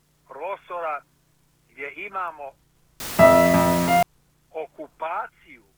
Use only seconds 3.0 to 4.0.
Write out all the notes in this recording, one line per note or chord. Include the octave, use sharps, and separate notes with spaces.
F2 E5
F2
F5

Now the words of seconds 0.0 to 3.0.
prostora gdje imamo